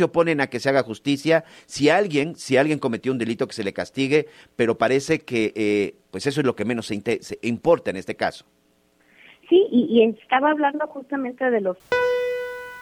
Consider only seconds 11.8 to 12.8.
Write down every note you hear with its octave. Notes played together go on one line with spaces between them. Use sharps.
B4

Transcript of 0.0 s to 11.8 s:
oponen a que se haga justicia. Si alguien, si alguien cometió un delito que se le castigue, pero parece que eh, pues eso es lo que menos se importa en este caso. Sí, y, y, estaba hablando justamente de los